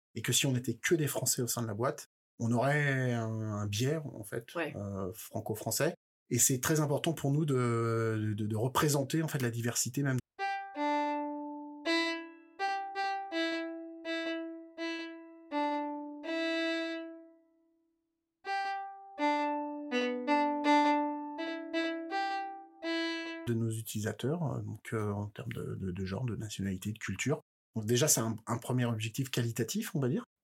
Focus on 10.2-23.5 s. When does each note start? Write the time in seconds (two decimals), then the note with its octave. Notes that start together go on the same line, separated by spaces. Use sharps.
10.39 G4
10.76 D4
11.86 E4
12.59 G4
12.96 G4
13.32 E4
14.06 E4
14.78 E4
15.52 D4
16.25 E4
18.45 G4
19.19 D4
19.92 B3
20.28 D4
20.65 D4
21.38 E4
21.74 E4
22.11 G4
22.84 E4